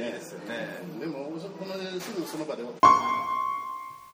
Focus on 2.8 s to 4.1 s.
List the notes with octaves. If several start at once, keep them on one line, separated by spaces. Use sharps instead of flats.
C6 C#6